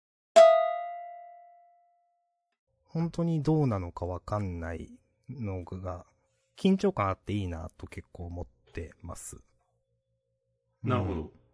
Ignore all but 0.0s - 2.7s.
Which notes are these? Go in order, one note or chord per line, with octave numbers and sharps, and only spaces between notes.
E5 F5 D#6